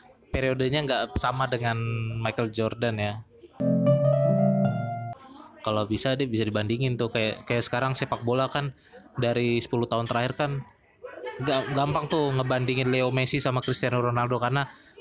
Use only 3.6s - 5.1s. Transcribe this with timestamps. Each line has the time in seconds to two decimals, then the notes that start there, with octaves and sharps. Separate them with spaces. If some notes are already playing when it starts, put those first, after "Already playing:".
Already playing: C3 F3 A3 C4 D5 D#5
3.86 C#3 D5
4.04 D#5
4.13 E5
4.25 E3 G3
4.38 F5
4.64 A#2 F5